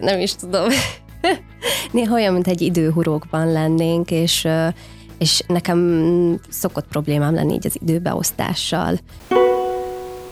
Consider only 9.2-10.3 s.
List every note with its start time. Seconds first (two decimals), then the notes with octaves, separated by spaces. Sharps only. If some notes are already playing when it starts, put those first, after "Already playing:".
9.31 F#4 B4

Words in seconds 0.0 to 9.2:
nem is tudom. Néha olyan, mint egy időhurókban lennénk, és, és nekem szokott problémám lenni így az időbeosztással,